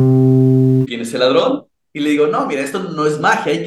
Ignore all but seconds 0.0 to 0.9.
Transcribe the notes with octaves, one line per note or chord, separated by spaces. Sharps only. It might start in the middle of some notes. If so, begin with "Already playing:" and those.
Already playing: C3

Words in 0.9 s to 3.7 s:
quién es el ladrón? Y le digo, no, mira, esto no es magia, hay